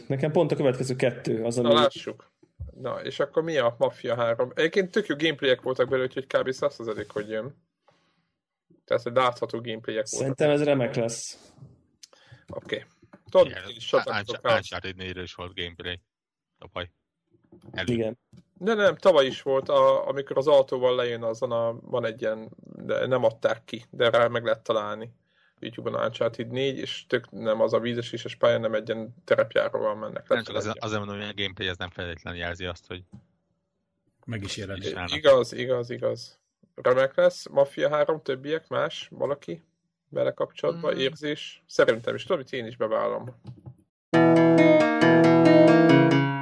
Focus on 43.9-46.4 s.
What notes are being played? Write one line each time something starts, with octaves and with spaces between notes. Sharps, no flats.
B2 E3
B2
D#4
A#3
B2 E3
B2
D#4
A#3
C#3
C#3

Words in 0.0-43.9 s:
Nekem pont a következő kettő az, ami... Na, lássuk. Na, és akkor mi a Mafia 3? Egyébként tök jó gameplayek voltak belőle, úgyhogy kb. 100 hogy jön. Tehát, hogy látható gameplayek voltak. Szerintem ez remek lesz. Oké. Okay. Tudod, Uncharted 4 is volt gameplay. Tavaly. Igen. De nem, tavaly is volt, a, amikor az autóval lejön, azon a, van egy ilyen, de nem adták ki, de rá meg lehet találni. YouTube-on Uncharted 4, és tök nem az a vízes is, és pályán nem egy ilyen terepjáróval mennek. Nem csak az, azért mondom, hogy a gameplay ez nem feltétlenül jelzi azt, hogy meg is jelenik. Igaz, igaz, igaz. Remek lesz. Mafia 3, többiek, más, valaki vele kapcsolatban, mm. érzés. Szerintem is, tudom, hogy én is bevállalom.